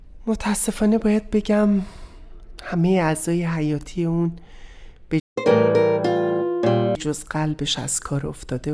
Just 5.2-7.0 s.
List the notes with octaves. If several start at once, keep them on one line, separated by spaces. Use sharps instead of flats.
C5
A2 E3 G3 A#4
A#4
F4
A#2 G3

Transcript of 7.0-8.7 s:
جز قلبش از کار افتاده